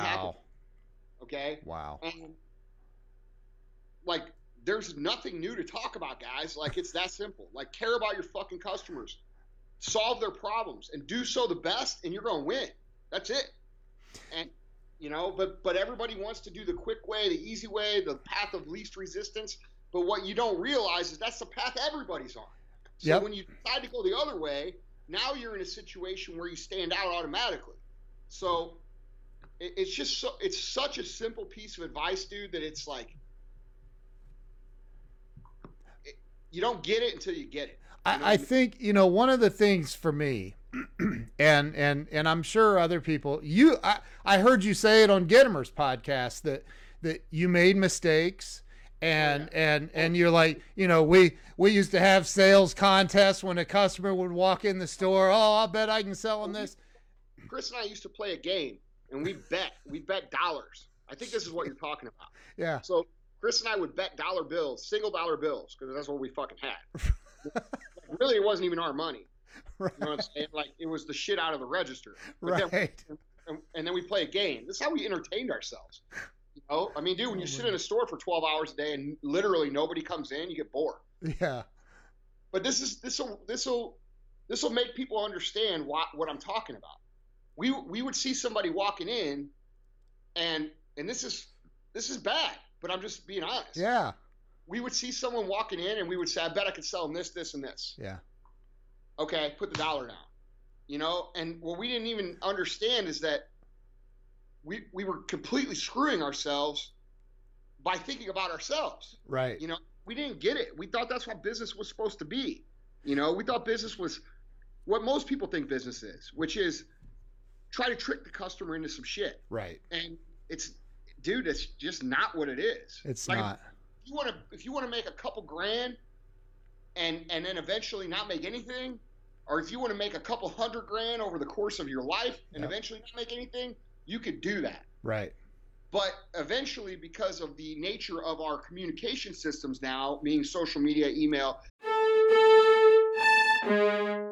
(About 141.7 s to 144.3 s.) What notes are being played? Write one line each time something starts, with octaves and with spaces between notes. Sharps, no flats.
A4
A4
A5
G#3